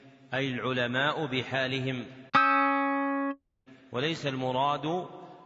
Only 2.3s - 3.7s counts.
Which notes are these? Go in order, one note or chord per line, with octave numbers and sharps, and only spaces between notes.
C#4 D#6 E6 G6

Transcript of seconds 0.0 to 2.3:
أي العلماء بحالهم.